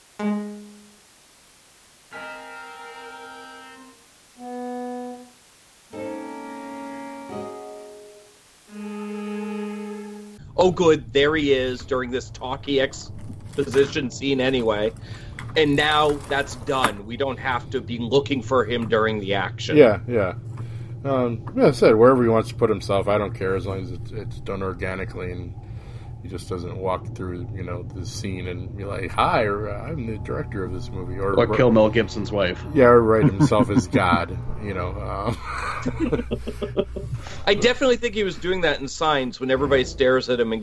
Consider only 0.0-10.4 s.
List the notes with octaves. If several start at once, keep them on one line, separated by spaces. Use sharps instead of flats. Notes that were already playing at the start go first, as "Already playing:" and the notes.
G#3
C4 A#4 D#5 G#5 F6 B6
B3
A#3 C4 C#4 D#4 A4
F#4 G#4 D#5
G#3 G#4 A4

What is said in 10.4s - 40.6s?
oh good, there he is during this talky exposition scene anyway, and now that's done. We don't have to be looking for him during the action. yeah, yeah. Um, yeah, I said wherever he wants to put himself, I don't care as long as it's, it's done organically and he just doesn't walk through, you know, the scene and be like, "Hi, or, uh, I'm the director of this movie," or, Or kill Mel Gibson's wife. Yeah, or write himself as God, you know. Um, I definitely think he was doing that in Signs when everybody stares at him and